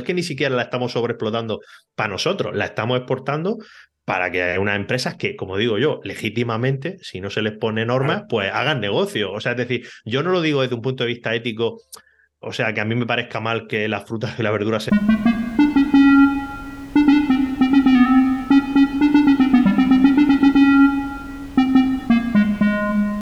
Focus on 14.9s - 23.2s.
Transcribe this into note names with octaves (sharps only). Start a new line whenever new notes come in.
G#3
A3
A#3
D4
C#4
C#4
D4
C#4
D4
C4
C4
C#4
C4
B3
C4
C#4
C#4
D4
D4
C#4
C4
B3
G3
C4
C4
C#4
D4
C#4
C#4
C#4
C4
C4
A#3
G#3
G#3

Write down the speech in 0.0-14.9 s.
Es que ni siquiera la estamos sobreexplotando para nosotros, la estamos exportando para que haya unas empresas que, como digo yo, legítimamente, si no se les pone normas, pues hagan negocio. O sea, es decir, yo no lo digo desde un punto de vista ético o sea, que a mí me parezca mal que las frutas y la verdura se